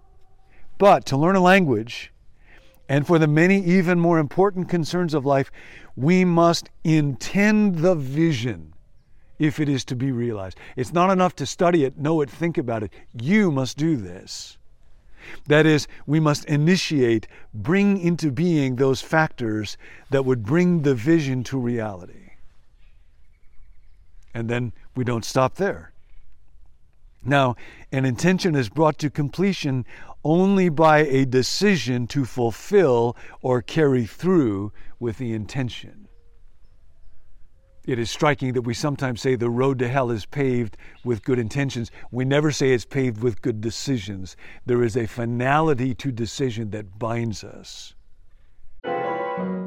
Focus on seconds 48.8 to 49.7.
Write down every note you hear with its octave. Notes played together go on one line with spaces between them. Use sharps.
C3 F3 G#3 C4 C#4 F4 A4 B4
E4 F4 C#5 B5
F#3 A#3 D#5